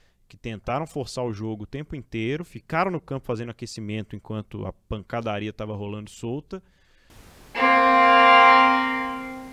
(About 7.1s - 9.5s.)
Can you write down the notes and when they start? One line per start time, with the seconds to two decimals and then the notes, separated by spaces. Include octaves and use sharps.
7.54 A#3 C4